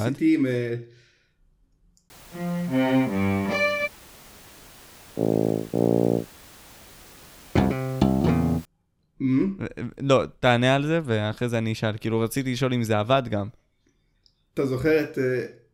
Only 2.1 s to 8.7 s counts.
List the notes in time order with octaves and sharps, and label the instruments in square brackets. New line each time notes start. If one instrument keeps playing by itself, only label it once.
[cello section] F3
C3
G2
D5
[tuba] A1
A#1
[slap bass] C2 F2 B2
C3
C2
E2 A#2 C#3